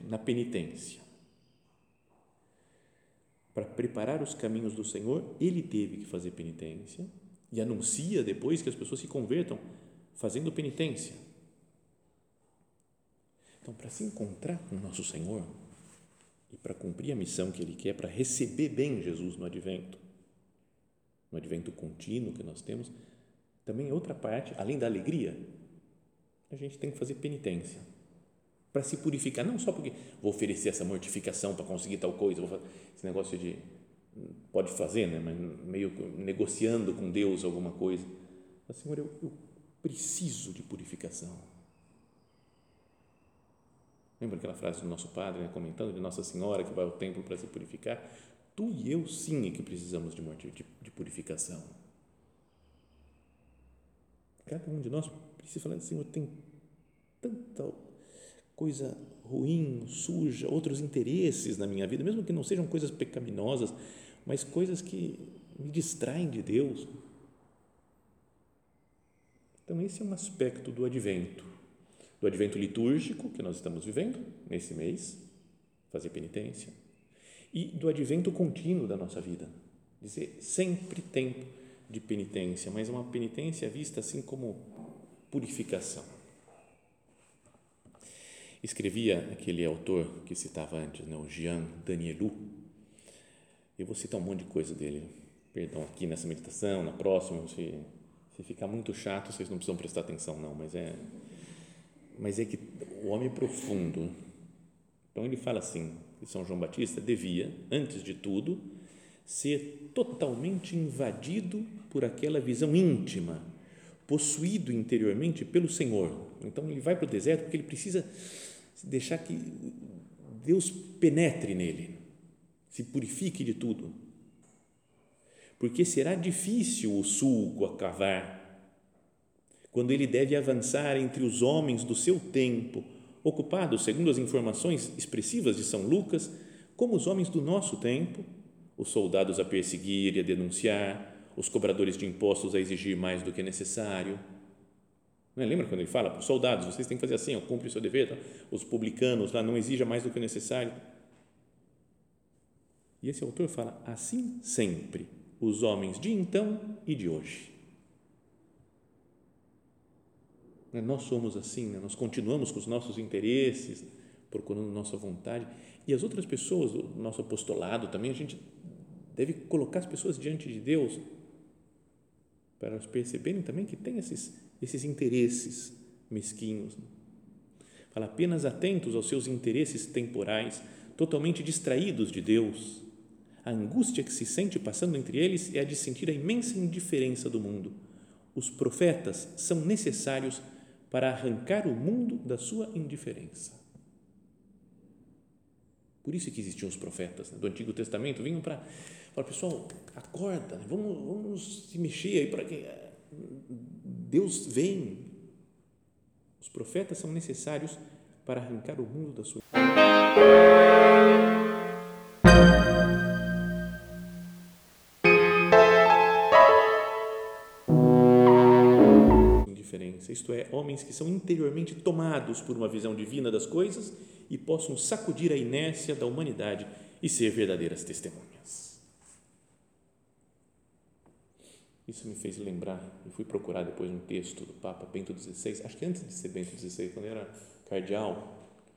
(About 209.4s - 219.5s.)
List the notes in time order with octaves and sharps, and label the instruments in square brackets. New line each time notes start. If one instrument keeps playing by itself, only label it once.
[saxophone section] A#2 D3 C4
G#3 C4 D#4
[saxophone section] F3 A3 [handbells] G#4 C#5
[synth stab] A#1 F3 D#5 G6
[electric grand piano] F3 G#4 C#7 D#7
A4 C5 E5 G#5
G#5 A5
C#5 D#5 E5 B5
A4
[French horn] B2 [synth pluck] D#3
[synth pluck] A#5
[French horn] C#3 [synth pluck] A3 D4 D#4
[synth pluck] A1 A5 [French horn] F#4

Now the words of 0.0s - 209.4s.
na penitência. Para preparar os caminhos do Senhor, ele teve que fazer penitência e anuncia depois que as pessoas se convertam fazendo penitência. Então, para se encontrar com nosso Senhor e para cumprir a missão que Ele quer, para receber bem Jesus no advento, no advento contínuo que nós temos, também é outra parte, além da alegria, a gente tem que fazer penitência para se purificar, não só porque vou oferecer essa mortificação para conseguir tal coisa, vou fazer esse negócio de pode fazer, né, mas meio negociando com Deus alguma coisa. Mas, Senhor, eu, eu preciso de purificação. Lembra aquela frase do nosso padre, né, comentando de Nossa Senhora que vai ao templo para se purificar? Tu e eu, sim, é que precisamos de, morte, de, de purificação. Cada um de nós precisa falar, Senhor, tem tanta coisa ruim, suja, outros interesses na minha vida, mesmo que não sejam coisas pecaminosas, mas coisas que me distraem de Deus. Então, esse é um aspecto do advento, do advento litúrgico que nós estamos vivendo nesse mês, fazer penitência, e do advento contínuo da nossa vida, dizer sempre tempo de penitência, mas uma penitência vista assim como purificação. Escrevia aquele autor que citava antes, né, o Jean Danielou. Eu vou citar um monte de coisa dele, perdão, aqui nessa meditação, na próxima, se, se ficar muito chato, vocês não precisam prestar atenção, não, mas é, mas é que o homem profundo. Então ele fala assim: que São João Batista devia, antes de tudo, ser totalmente invadido por aquela visão íntima, possuído interiormente pelo Senhor. Então ele vai para o deserto porque ele precisa deixar que Deus penetre nele, se purifique de tudo. Porque será difícil o sulco a cavar quando ele deve avançar entre os homens do seu tempo, ocupados, segundo as informações expressivas de São Lucas, como os homens do nosso tempo, os soldados a perseguir e a denunciar, os cobradores de impostos a exigir mais do que necessário. Não é? Lembra quando ele fala para os soldados, vocês têm que fazer assim, ó, cumpre o seu dever, tá? os publicanos lá não exija mais do que é necessário. E esse autor fala, assim sempre, os homens de então e de hoje. Né? Nós somos assim, né? nós continuamos com os nossos interesses, procurando nossa vontade. E as outras pessoas do nosso apostolado também, a gente deve colocar as pessoas diante de Deus para elas perceberem também que tem esses, esses interesses mesquinhos. Fala apenas atentos aos seus interesses temporais, totalmente distraídos de Deus. A angústia que se sente passando entre eles é a de sentir a imensa indiferença do mundo. Os profetas são necessários para arrancar o mundo da sua indiferença. Por isso que existiam os profetas né, do Antigo Testamento, vinham para falar, pessoal, acorda, né, vamos, vamos se mexer aí para que eh, Deus vem. Os profetas são necessários para arrancar o mundo da sua